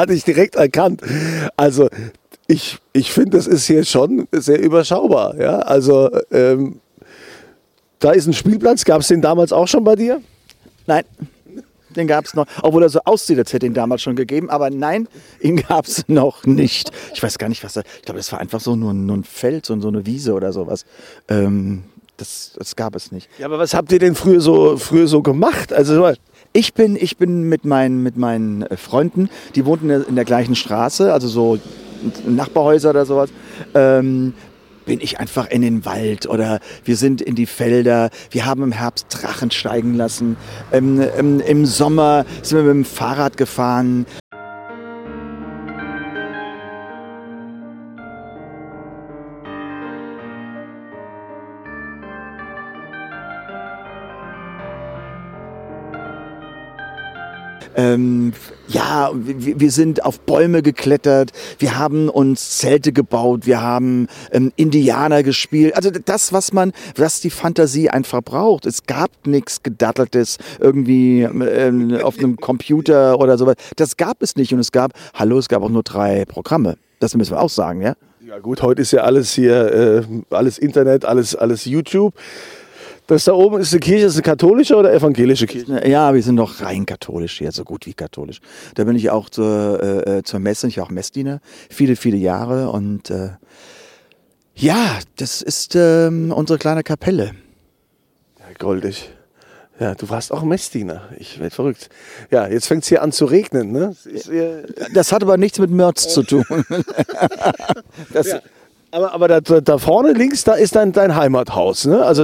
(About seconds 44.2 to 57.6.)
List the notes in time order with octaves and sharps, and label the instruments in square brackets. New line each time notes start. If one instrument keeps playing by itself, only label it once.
[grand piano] G#2 [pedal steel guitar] F5
[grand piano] A#3
D2
D#3
[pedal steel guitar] F5
[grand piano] G2 [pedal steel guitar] G5
[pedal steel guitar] G5
[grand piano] G#3 [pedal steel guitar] G5
[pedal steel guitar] G#5
[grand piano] G#2 [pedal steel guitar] G5
[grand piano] A#3
A#2
D4
[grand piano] F1 [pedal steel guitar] F5
[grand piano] D#3
G1
D3
[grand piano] G2 [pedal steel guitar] D#5
[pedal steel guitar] C5
[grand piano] A#3
[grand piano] A#2 [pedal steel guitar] D#5
[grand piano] D4
G#2
D4
[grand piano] D2 [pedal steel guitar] D5
[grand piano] G3 [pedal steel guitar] C5
[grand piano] A#1 [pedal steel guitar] D5
[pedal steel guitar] D5
[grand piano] D#3 [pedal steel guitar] D5
[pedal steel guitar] G5
[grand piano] G#1 [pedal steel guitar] F5
[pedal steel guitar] F5
[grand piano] G3 [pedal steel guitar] F5
[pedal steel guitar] F5
[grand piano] G#1 [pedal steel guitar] D#5
[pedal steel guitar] C5
[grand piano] F3
[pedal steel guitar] D5
[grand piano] C2
F3
F1
D#3
[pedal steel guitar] F5
[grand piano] G1 [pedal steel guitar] D#5
[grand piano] C3 [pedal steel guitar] D#5
[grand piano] F2 [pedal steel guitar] G5
[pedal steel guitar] G5
[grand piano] F3 [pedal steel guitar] F5
[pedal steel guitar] G5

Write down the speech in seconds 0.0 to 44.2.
hatte ich direkt erkannt. Also ich, ich finde, das ist hier schon sehr überschaubar. Ja? Also ähm, da ist ein Spielplatz. Gab es den damals auch schon bei dir? Nein, den gab es noch. Obwohl er so aussieht, als hätte ihn damals schon gegeben. Aber nein, ihn gab es noch nicht. Ich weiß gar nicht, was er. Ich glaube, das war einfach so nur, nur ein Feld, so, so eine Wiese oder sowas. Ähm, das, das gab es nicht. Ja, aber was habt ihr denn früher so, früher so gemacht? Also Ich bin, ich bin mit meinen, mit meinen äh, Freunden, die wohnten in der, in der gleichen Straße, also so Nachbarhäuser oder sowas. Ähm, bin ich einfach in den Wald oder wir sind in die Felder. Wir haben im Herbst Drachen steigen lassen. Ähm, ähm, Im Sommer sind wir mit dem Fahrrad gefahren.